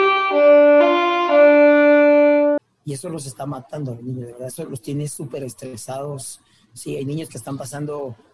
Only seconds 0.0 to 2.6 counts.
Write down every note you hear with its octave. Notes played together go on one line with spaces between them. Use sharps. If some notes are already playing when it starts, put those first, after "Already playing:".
Already playing: G4
D4
F4
D4